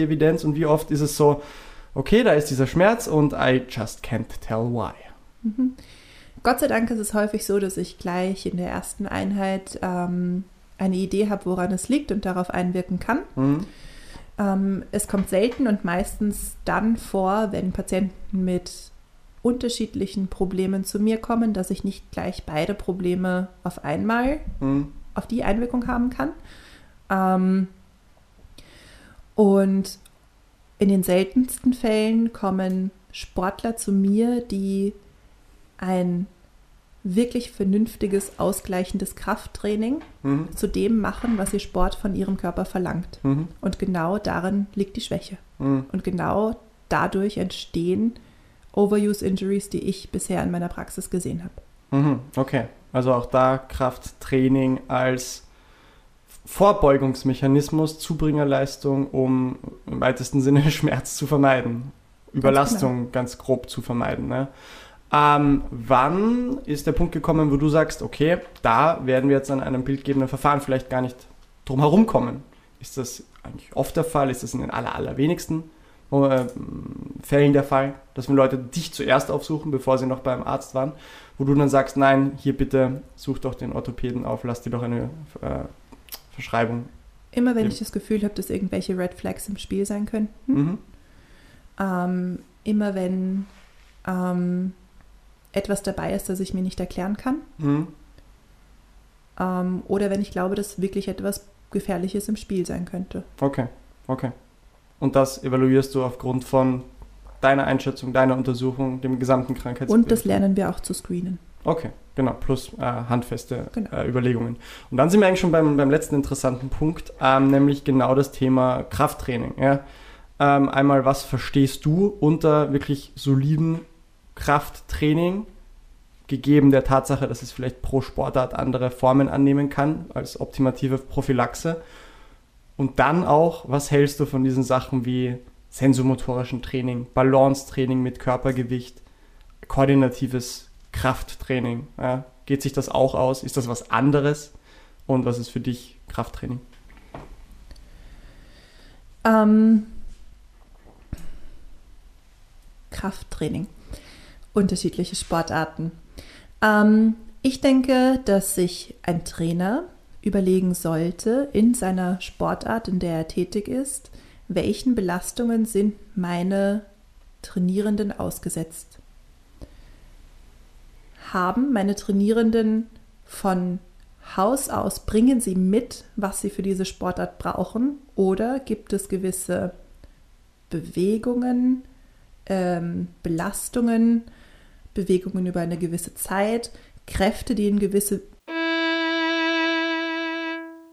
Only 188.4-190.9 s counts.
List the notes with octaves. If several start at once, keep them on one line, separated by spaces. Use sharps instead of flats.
E4